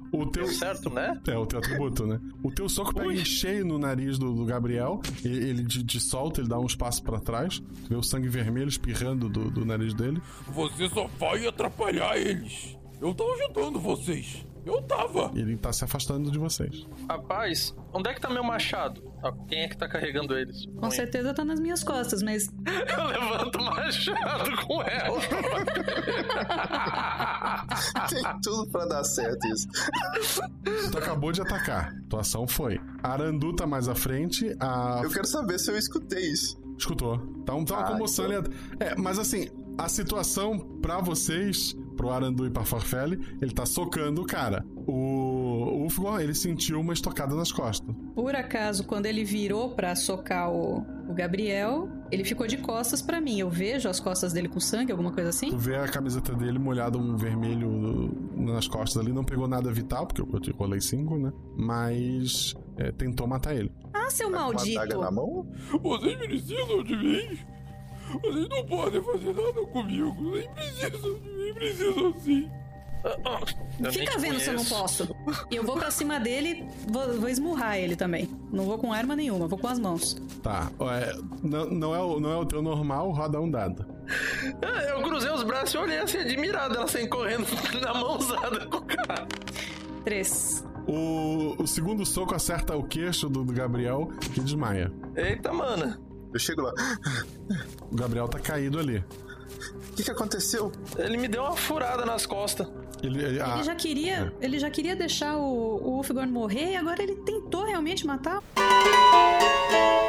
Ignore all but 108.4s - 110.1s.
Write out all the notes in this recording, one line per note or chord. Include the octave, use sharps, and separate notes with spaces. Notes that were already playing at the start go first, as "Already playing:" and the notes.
G4 B4 D5 C6
B5
G#4 B4 D5 C6
B5
F4 A4 D5
G#4 C#5 A#5
E4 A4 C#5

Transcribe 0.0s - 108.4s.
O teu. certo, né? É, o teu atributo, né? O teu soco pega em cheio no nariz do, do Gabriel. Ele, ele te, te solta, ele dá uns passos pra trás. Tu vê o sangue vermelho espirrando do, do nariz dele. Você só vai atrapalhar eles. Eu tava ajudando vocês. Eu tava. Ele tá se afastando de vocês. Rapaz, onde é que tá meu machado? Ah, Quem é que tá carregando eles? Com certeza tá nas minhas costas, mas. Eu levanto o machado com ela. Tem tudo pra dar certo isso. Tu acabou de atacar. Tua ação foi. A Arandu tá mais à frente. A... Eu quero saber se eu escutei isso. Escutou. Tá, um, tá uma Ah, comoção então. ali. É, mas assim, a situação pra vocês, pro Arandu e pra Farfelle, ele tá socando o cara. O Ulfgor, ele sentiu uma estocada nas costas. Por acaso, quando ele virou pra socar o, o Gabriel, ele ficou de costas pra mim. Eu vejo as costas dele com sangue, alguma coisa assim? Tu vê a camiseta dele molhada um vermelho nas costas ali, não pegou nada vital, porque eu te rolei 5, né? Mas é, tentou matar ele. Ah, seu maldito! mão? Vocês precisam de mim. Vocês não podem fazer nada comigo. Nem precisam de mim, precisam sim. Eu nem Fica vendo se eu não posso. Eu vou pra cima dele, vou, vou esmurrar ele também. Não vou com arma nenhuma, vou com as mãos. Tá, é, não, não, é o, não é o teu normal, roda um dado. É, Eu cruzei os braços e olhei assim, admirado, ela saindo correndo na mãozada com o cara. Três. O, o segundo soco acerta o queixo do, do Gabriel, que desmaia. Eita, mano. Eu chego lá. O Gabriel tá caído ali. O que, que aconteceu? Ele me deu uma furada nas costas. Ele, ele- ah, Ele já queria, ele já queria deixar o, o Ulfgorn morrer e agora ele tentou realmente matar